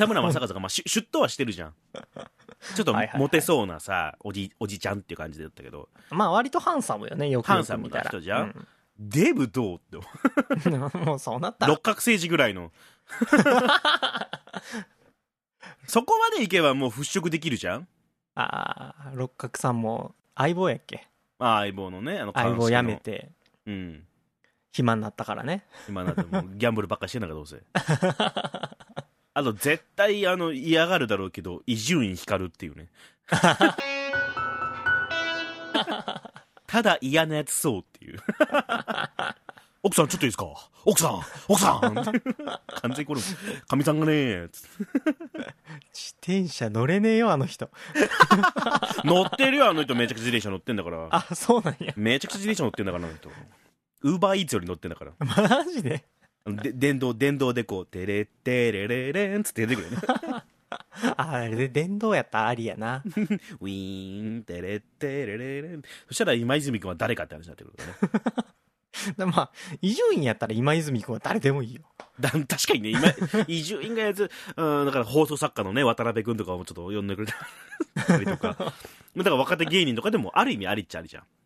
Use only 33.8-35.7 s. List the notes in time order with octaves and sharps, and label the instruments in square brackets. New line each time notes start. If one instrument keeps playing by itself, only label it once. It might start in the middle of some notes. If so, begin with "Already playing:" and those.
Already playing: [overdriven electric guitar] C#4
[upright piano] F#6
E6
E6
F#6
[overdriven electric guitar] E4